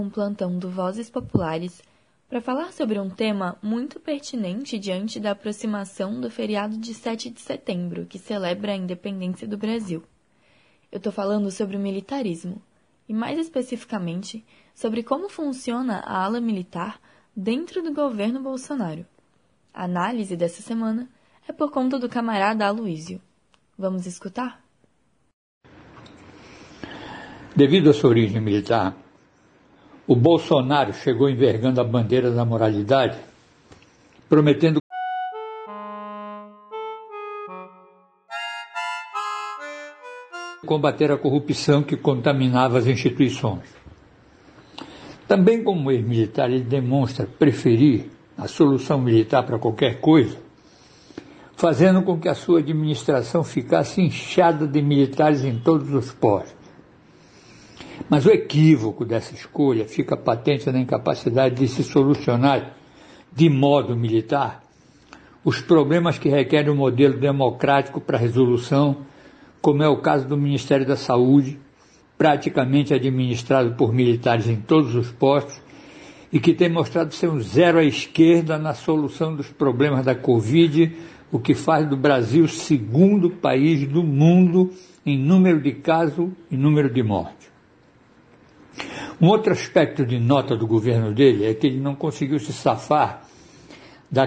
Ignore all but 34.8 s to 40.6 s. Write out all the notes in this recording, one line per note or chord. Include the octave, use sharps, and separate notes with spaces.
F#5
A4
G#3
A4
G#4
F#3
F5 G#5 A#5
F5 A5 B5
G#4 C6 E6
D4
B4
F4 F6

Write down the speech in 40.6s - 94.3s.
combater a corrupção que contaminava as instituições. Também como ex-militar, ele demonstra preferir a solução militar para qualquer coisa, fazendo com que a sua administração ficasse inchada de militares em todos os postos. Mas o equívoco dessa escolha fica patente na incapacidade de se solucionar de modo militar os problemas que requerem um modelo democrático para resolução, como é o caso do Ministério da Saúde, praticamente administrado por militares em todos os postos e que tem mostrado ser um zero à esquerda na solução dos problemas da Covid, o que faz do Brasil o segundo país do mundo em número de casos e número de mortes. Um outro aspecto de nota do governo dele é que ele não conseguiu se safar da